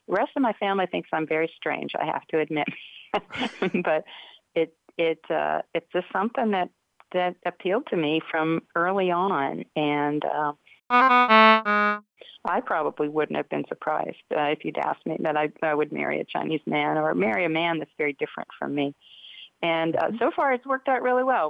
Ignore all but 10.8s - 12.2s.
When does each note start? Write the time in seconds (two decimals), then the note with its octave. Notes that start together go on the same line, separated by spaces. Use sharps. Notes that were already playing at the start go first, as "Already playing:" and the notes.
10.92 B3
11.01 C4
11.09 B3
11.29 A3
11.66 G#3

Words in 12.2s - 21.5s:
I probably wouldn't have been surprised uh, if you'd asked me that I, I would marry a Chinese man or marry a man that's very different from me. And uh, so far, it's worked out really well.